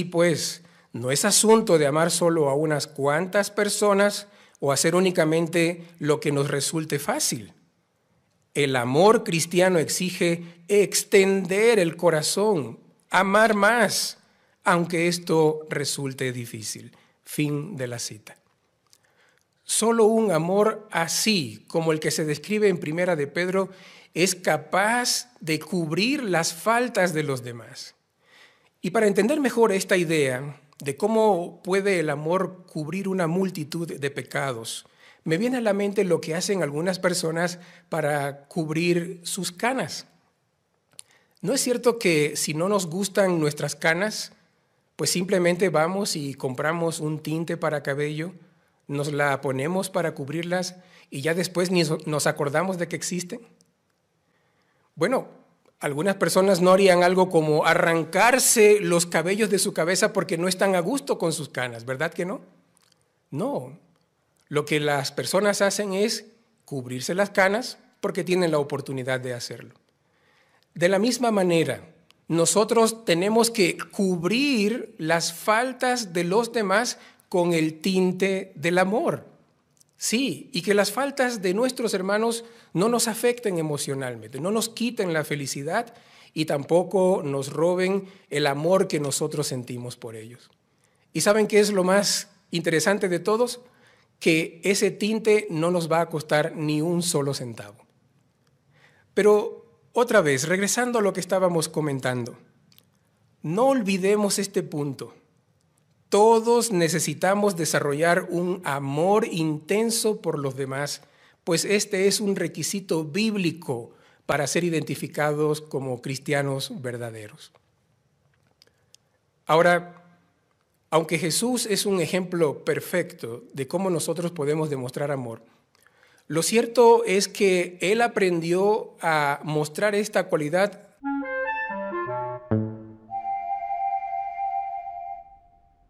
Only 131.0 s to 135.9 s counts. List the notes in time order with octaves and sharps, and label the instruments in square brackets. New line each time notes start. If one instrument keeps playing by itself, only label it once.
[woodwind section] C#4
C5
A5
G3
F4
B2
[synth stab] A2
[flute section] F5 G5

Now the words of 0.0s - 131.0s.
pues, no es asunto de amar solo a unas cuantas personas o hacer únicamente lo que nos resulte fácil. El amor cristiano exige extender el corazón, amar más, aunque esto resulte difícil. Fin de la cita. Solo un amor así, como el que se describe en Primera de Pedro, es capaz de cubrir las faltas de los demás. Y para entender mejor esta idea, de cómo puede el amor cubrir una multitud de pecados, me viene a la mente lo que hacen algunas personas para cubrir sus canas. ¿No es cierto que si no nos gustan nuestras canas, pues simplemente vamos y compramos un tinte para cabello, nos la ponemos para cubrirlas y ya después ni nos acordamos de que existen? Bueno, algunas personas no harían algo como arrancarse los cabellos de su cabeza porque no están a gusto con sus canas, ¿verdad que no? No. Lo que las personas hacen es cubrirse las canas porque tienen la oportunidad de hacerlo. De la misma manera, nosotros tenemos que cubrir las faltas de los demás con el tinte del amor. Sí, y que las faltas de nuestros hermanos no nos afecten emocionalmente, no nos quiten la felicidad y tampoco nos roben el amor que nosotros sentimos por ellos. ¿Y saben qué es lo más interesante de todos? Que ese tinte no nos va a costar ni un solo centavo. Pero otra vez, regresando a lo que estábamos comentando, no olvidemos este punto. Todos necesitamos desarrollar un amor intenso por los demás, pues este es un requisito bíblico para ser identificados como cristianos verdaderos. Ahora, aunque Jesús es un ejemplo perfecto de cómo nosotros podemos demostrar amor, lo cierto es que Él aprendió a mostrar esta cualidad